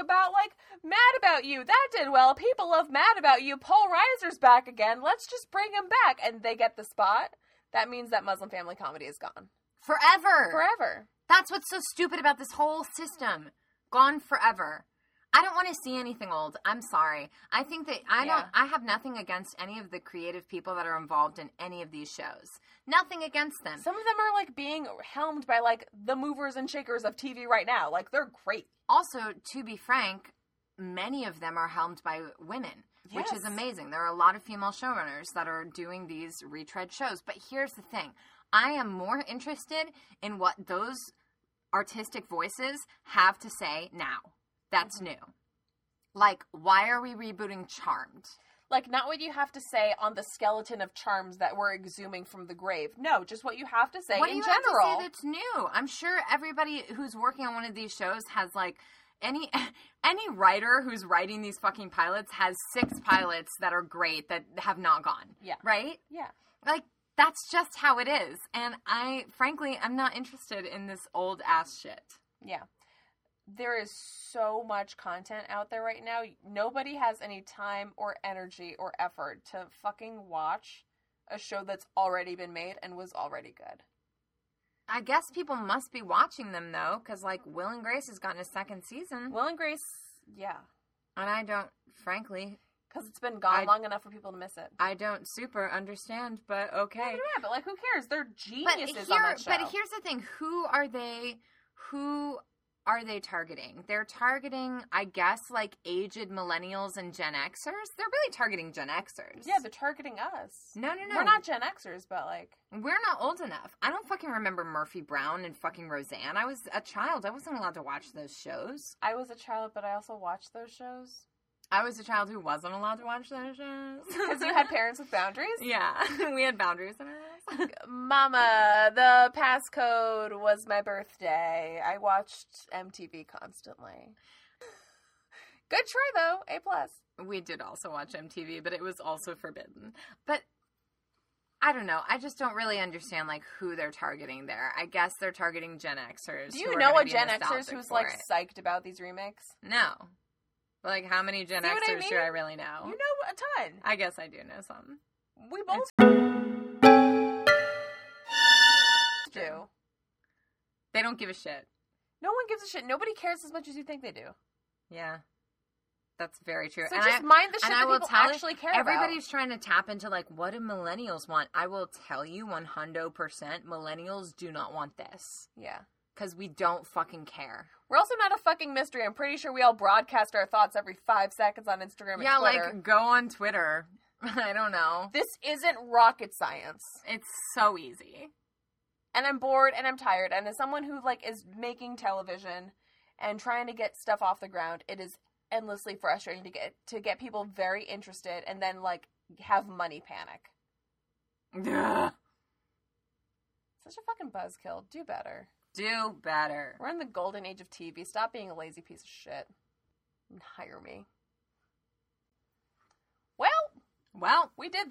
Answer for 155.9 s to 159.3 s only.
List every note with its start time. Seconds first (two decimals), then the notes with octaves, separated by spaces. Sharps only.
155.99 A3 B3 G#4 B4
156.83 C4 A4 C#5 G5 G#5
157.47 D5 F6 B6
158.32 A#5 F#6 A6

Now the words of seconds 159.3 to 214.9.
do. true. They don't give a shit. No one gives a shit. Nobody cares as much as you think they do. Yeah. That's very true. So and just I, mind the shit and that I will people actually care about. Everybody's trying to tap into like what do millennials want? I will tell you 100% millennials do not want this Yeah. cuz we don't fucking care. We're also not a fucking mystery. I'm pretty sure we all broadcast our thoughts every five seconds on Instagram and yeah, Twitter. like go on Twitter. I don't know. this isn't rocket science. It's so easy. and I'm bored and I'm tired. And as someone who like is making television and trying to get stuff off the ground, it is endlessly frustrating to get to get people very interested and then like have money panic. Ugh. Such a fucking buzzkill. Do better. Do better. We're in the golden age of TV. Stop being a lazy piece of shit. And hire me. Well, Well, we did